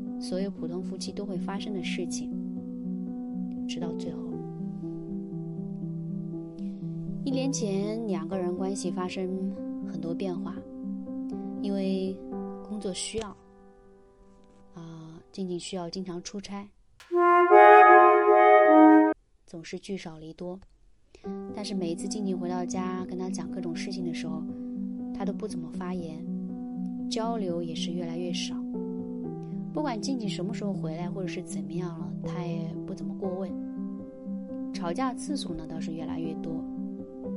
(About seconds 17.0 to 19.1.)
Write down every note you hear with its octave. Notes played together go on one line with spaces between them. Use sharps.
F4
G#4 D#5 F#5
F4
G#4 D#5 F#5
D#4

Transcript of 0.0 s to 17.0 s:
所有普通夫妻都会发生的事情。直到最后，一年前两个人关系发生很多变化，因为工作需要，啊，静静需要经常出差，